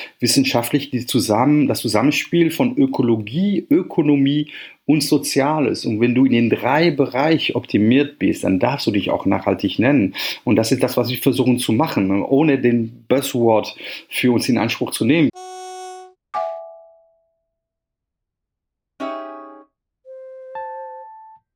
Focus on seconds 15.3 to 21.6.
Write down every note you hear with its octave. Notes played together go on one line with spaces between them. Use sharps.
F#4
E5 F#5 G#5 D6
C#4 D#4 G4 G#4 C#5 E5
C5
A5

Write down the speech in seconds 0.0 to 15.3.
wissenschaftlich die zusammen, das Zusammenspiel von Ökologie, Ökonomie und Soziales. Und wenn du in den drei Bereichen optimiert bist, dann darfst du dich auch nachhaltig nennen. Und das ist das, was wir versuchen zu machen, ohne den Buzzword für uns in Anspruch zu nehmen.